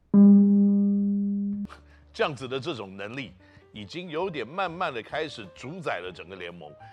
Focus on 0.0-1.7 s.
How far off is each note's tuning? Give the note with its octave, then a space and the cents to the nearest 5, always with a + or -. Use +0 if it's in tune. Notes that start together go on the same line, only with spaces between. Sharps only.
G3 +45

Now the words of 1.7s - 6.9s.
这样子的这种能力，已经有点慢慢的开始主宰了整个联盟。